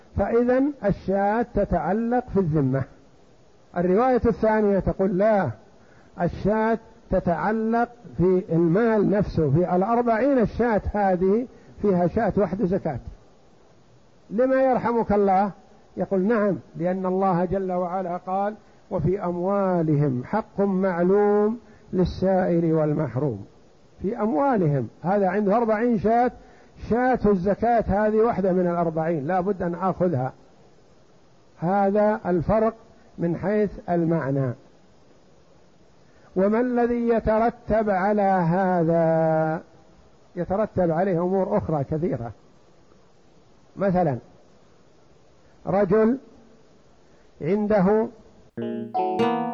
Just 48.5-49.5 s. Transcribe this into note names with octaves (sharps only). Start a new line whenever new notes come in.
A#2 G#3
F#3 A3 E4 F#5 A5
E3 A#3 B3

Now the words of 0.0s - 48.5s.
فإذا الشاة تتعلق في الذمة. الرواية الثانية تقول لا الشاة تتعلق في المال نفسه في الأربعين الشاة هذه فيها شاة واحدة زكاة. لما يرحمك الله؟ يقول نعم لأن الله جل وعلا قال وفي أموالهم حق معلوم للسائل والمحروم. في أموالهم هذا عنده أربعين شاة شاة الزكاة هذه واحدة من الأربعين لا بد أن آخذها. هذا الفرق من حيث المعنى. وما الذي يترتب على هذا؟ يترتب عليه أمور أخرى كثيرة. مثلا رجل عنده